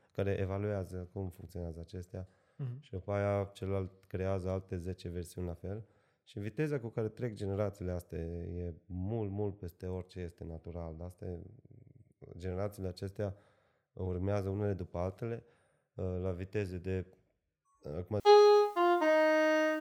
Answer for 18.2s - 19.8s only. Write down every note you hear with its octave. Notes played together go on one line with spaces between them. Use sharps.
G#4
F4
D#4